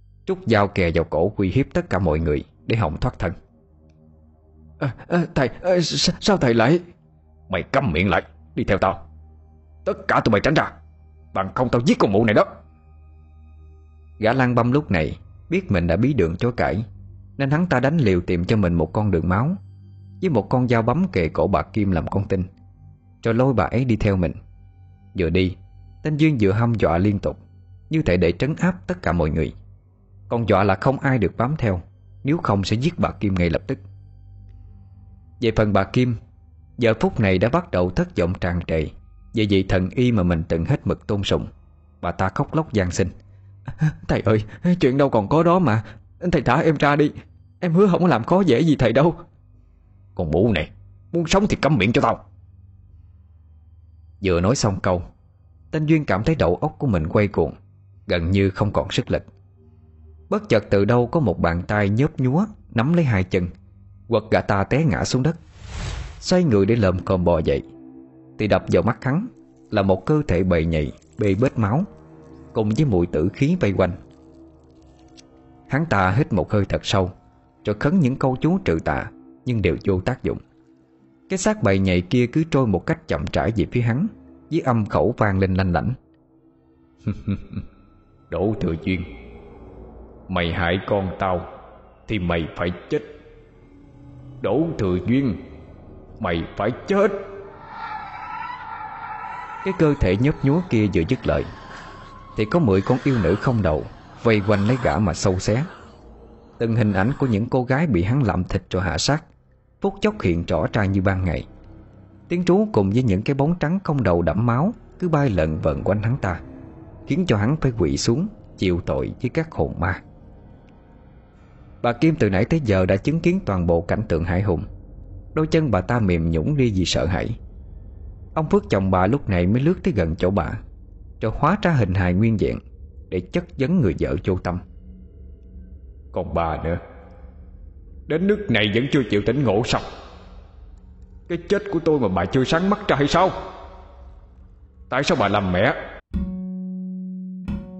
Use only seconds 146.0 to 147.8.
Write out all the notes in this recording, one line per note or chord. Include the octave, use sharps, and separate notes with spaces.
F#3
F#3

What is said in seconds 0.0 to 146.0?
Trút dao kè vào cổ uy hiếp tất cả mọi người Để hỏng thoát thân. À, à, Thầy à, Sao thầy lại? Mày câm miệng lại Đi theo tao. Tất cả tụi mày tránh ra Bằng không tao giết con mụ này đó Gã lang băm lúc này Biết mình đã bí đường chối cãi, Nên hắn ta đánh liều tìm cho mình một con đường máu, với một con dao bấm kề cổ bà Kim làm con tin Rồi lôi bà ấy đi theo mình. Vừa đi, Tên Duyên vừa hăm dọa liên tục, Như thể để trấn áp tất cả mọi người. Còn dọa là không ai được bám theo, Nếu không sẽ giết bà Kim ngay lập tức. Về phần bà Kim, Giờ phút này đã bắt đầu thất vọng tràn trề Về vị thần y mà mình từng hết mực tôn sùng. Bà ta khóc lóc gian sinh. Thầy ơi Chuyện đâu còn có đó mà. Thầy thả em ra đi. Em hứa không có làm khó dễ gì thầy đâu. Con mụ này Muốn sống thì cấm miệng cho tao. Vừa nói xong câu Tên Duyên cảm thấy đầu óc của mình quay cuồng Gần như không còn sức lực. Bất chợt từ đâu có một bàn tay nhớp nhúa Nắm lấy hai chân Quật gã ta té ngã xuống đất. Xoay người để lợm còm bò dậy Thì đập vào mắt hắn Là một cơ thể bầy nhầy Bê bết máu Cùng với mùi tử khí vây quanh. Hắn ta hít một hơi thật sâu Rồi khấn những câu chú trừ tà nhưng đều vô tác dụng. Cái xác bầy nhảy kia cứ trôi một cách chậm rãi về phía hắn Với âm khẩu vang lên lanh lảnh. Đỗ Thừa Duyên Mày hại con tao Thì mày phải chết. Đỗ Thừa Duyên Mày phải chết. Cái cơ thể nhấp nhúa kia vừa dứt lời thì có mười con yêu nữ không đầu, Vây quanh lấy gã mà sâu xé. Từng hình ảnh của những cô gái bị hắn lạm thịt rồi hạ sát, Phút chốc hiện rõ ra như ban ngày. Tiếng trú cùng với những cái bóng trắng không đầu đẫm máu Cứ bay lợn vần quanh hắn ta, Khiến cho hắn phải quỵ xuống, Chịu tội với các hồn ma. Bà Kim từ nãy tới giờ đã chứng kiến toàn bộ cảnh tượng hải hùng. Đôi chân bà ta mềm nhũng đi vì sợ hãi. Ông Phước chồng bà lúc này mới lướt tới gần chỗ bà. Rồi hóa ra hình hài nguyên dạng Để chất vấn người vợ vô tâm. Còn bà nữa. Đến nước này vẫn chưa chịu tỉnh ngộ sao? Cái chết của tôi mà bà chưa sáng mắt ra hay sao? Tại sao bà làm mẹ